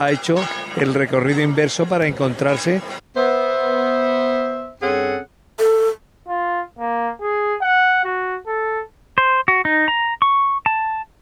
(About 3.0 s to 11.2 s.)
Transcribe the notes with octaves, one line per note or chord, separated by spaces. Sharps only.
B3 C5 E5
G2 C4 C#4 G#4 A4 F#5
A4
F4
A#3
G#4
F#5
F#4
A4
C5
F#4
D#4
A#5
C#6
A5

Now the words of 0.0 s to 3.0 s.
ha hecho el recorrido inverso para encontrarse